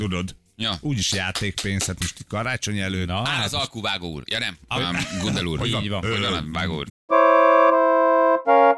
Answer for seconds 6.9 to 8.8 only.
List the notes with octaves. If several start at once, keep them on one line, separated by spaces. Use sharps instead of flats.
E4 C5 C#5 D6
E4 C5
C#4 A#4 F5